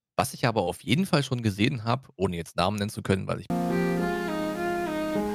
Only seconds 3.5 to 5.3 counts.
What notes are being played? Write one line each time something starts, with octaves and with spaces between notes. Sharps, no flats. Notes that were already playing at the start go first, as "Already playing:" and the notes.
Already playing: F3 A#3 C4
F3 G4
G#3 F4
D#4
F4
D#4
G#3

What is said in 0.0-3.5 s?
Was ich aber auf jeden Fall schon gesehen habe, ohne jetzt Namen nennen zu können, weil ich